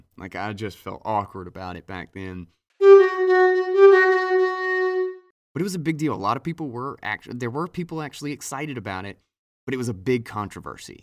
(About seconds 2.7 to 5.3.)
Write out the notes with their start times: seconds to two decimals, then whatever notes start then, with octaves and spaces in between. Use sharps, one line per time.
2.81 G4
2.98 F#4
3.26 F#4
3.54 F#4
3.73 G4
3.91 F#4
4.10 F#4
4.38 F#4